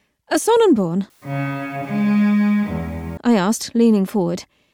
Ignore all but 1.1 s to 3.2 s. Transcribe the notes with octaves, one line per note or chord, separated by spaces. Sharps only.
C#3
G#3
E2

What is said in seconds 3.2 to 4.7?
I asked, leaning forward.